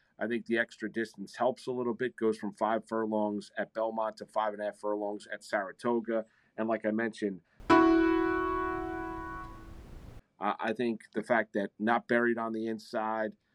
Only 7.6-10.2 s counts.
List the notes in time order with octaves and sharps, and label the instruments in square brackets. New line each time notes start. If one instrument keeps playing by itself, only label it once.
[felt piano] E4 F#4